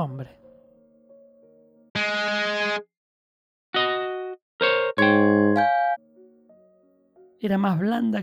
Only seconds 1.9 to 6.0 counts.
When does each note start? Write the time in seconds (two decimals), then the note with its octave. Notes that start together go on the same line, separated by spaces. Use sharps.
1.96 G#3
3.74 F#4 D#5
4.61 A#4 C5 C#5
4.98 G#2 C#5 G5 C6 G#6
5.56 F5 G#5 G6